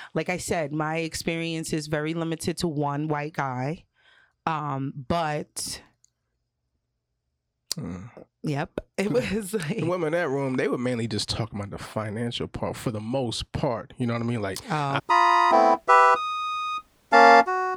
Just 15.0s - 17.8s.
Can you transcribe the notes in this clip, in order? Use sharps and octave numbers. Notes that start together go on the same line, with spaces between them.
F4 A#5 B5 D#6
A3 B3 C4 E4
G4 B4 E5
D#6
A#3 C#4 F5 A5
F#4